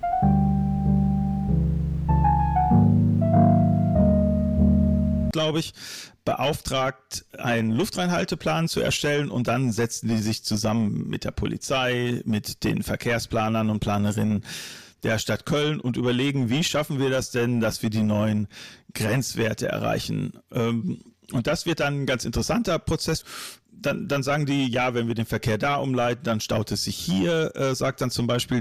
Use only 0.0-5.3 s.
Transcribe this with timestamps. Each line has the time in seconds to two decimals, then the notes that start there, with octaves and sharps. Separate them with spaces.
0.03 F5
0.12 F#5
0.22 D2 D3 G3 G5
0.84 D2 D3 G3
1.47 C#2 C#3 E3
2.08 C#2 C#3 E3 A5
2.24 G#5
2.39 G#5
2.56 F#5
2.70 G#2 D#3 F#3 A#3
3.21 E5
3.33 G#2 D#3 F#3 A#3 F5
3.94 D#2 D3 G3 A#3 D#5
4.57 D#2 D3 G3 A#3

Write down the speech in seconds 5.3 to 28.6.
glaube ich, beauftragt, einen Luftreinhalteplan zu erstellen und dann setzen die sich zusammen mit der Polizei, mit den Verkehrsplanern und Planerinnen der Stadt Köln und überlegen, wie schaffen wir das denn, dass wir die neuen Grenzwerte erreichen. Ähm, und das wird dann ein ganz interessanter Prozess. Dann, dann sagen die, ja, wenn wir den Verkehr da umleiten, dann staut es sich hier, äh, sagt dann zum Beispiel